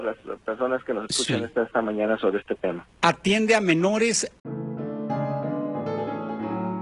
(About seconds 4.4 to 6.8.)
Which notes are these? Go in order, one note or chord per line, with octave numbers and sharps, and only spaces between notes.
C#3 E3 A3
D3 A3 D4
C#3 G#3 D4 G#4
D3 G#3 B3 D4
A2 E3 B3 D4 G#4
A4
G#4
E3 A3 C#4
G#4
A2 F#3 C#4 F#4